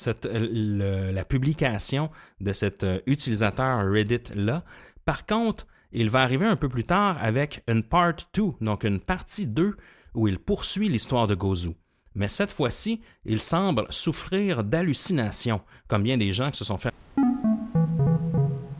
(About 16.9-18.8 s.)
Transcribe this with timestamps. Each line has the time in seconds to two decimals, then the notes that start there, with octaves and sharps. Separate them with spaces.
17.17 C#4
17.23 B3
17.44 A3
17.75 E3
17.99 C#3
18.07 E3
18.34 E3
18.37 C#3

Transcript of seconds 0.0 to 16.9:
le- la publication de cet euh, utilisateur Reddit-là. Par contre, il va arriver un peu plus tard avec une part 2, donc une partie 2, où il poursuit l'histoire de Gozu. Mais cette fois-ci, il semble souffrir d'hallucinations, comme bien des gens qui se sont fait